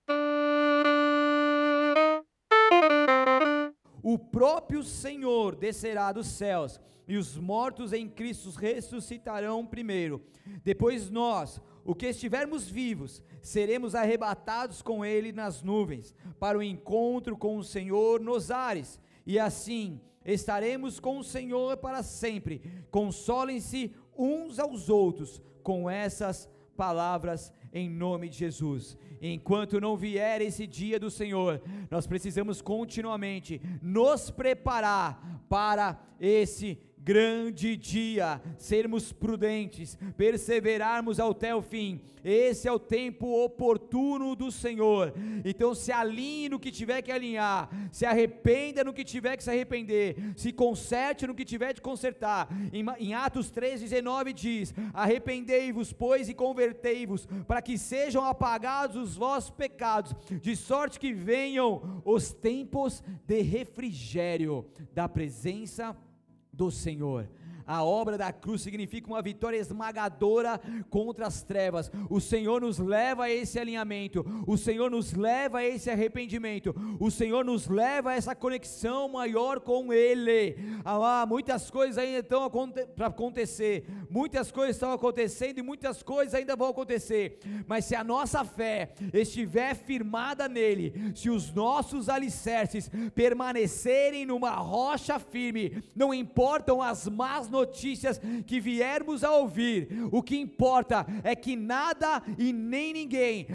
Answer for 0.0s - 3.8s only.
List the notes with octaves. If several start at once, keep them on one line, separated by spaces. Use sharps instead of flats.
D4
D4
D#4
A4
F4
D#4
D4
C4
C4
D#4
D4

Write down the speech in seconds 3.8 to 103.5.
o próprio Senhor descerá dos céus, e os mortos em Cristo ressuscitarão primeiro. Depois nós, o que estivermos vivos, seremos arrebatados com Ele nas nuvens, para o encontro com o Senhor nos ares, e assim estaremos com o Senhor para sempre. Consolem-se uns aos outros com essas palavras em nome de Jesus. Enquanto não vier esse dia do Senhor, nós precisamos continuamente nos preparar para esse grande dia, sermos prudentes, perseverarmos até o fim. Esse é o tempo oportuno do Senhor. Então se alinhe no que tiver que alinhar, se arrependa no que tiver que se arrepender, se conserte no que tiver de consertar. Em, em Atos 3:19 diz: Arrependei-vos, pois, e convertei-vos, para que sejam apagados os vossos pecados, de sorte que venham os tempos de refrigério da presença do Senhor. A obra da cruz significa uma vitória esmagadora contra as trevas. O Senhor nos leva a esse alinhamento, o Senhor nos leva a esse arrependimento, o Senhor nos leva a essa conexão maior com Ele. Ah, muitas coisas ainda estão para acontecer, muitas coisas estão acontecendo e muitas coisas ainda vão acontecer, mas se a nossa fé estiver firmada nele, se os nossos alicerces permanecerem numa rocha firme, não importam as más notícias que viermos a ouvir, o que importa é que nada e nem ninguém